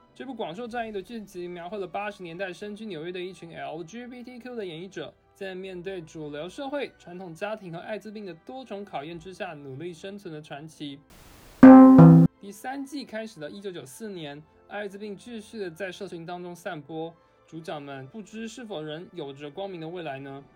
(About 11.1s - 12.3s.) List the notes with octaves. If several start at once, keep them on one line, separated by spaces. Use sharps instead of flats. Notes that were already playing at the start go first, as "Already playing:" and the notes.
C4
E3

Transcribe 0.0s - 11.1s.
这部广受战役的剧集，描绘了八十年代身居纽约的一群 LGBTQ 的演绎者，在面对主流社会、传统家庭和艾滋病的多重考验之下，努力生存的传奇。